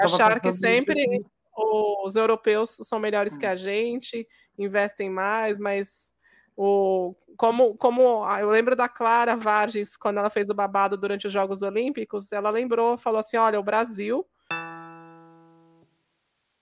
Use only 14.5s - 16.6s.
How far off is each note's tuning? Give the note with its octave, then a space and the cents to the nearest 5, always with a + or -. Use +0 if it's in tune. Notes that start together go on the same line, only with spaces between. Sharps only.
E3 +0 A5 +0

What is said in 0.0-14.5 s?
E achar que sempre os europeus são melhores hum. que a gente, investem mais, mas o, como, como eu lembro da Clara Varges, quando ela fez o babado durante os Jogos Olímpicos, ela lembrou, falou assim: olha, o Brasil,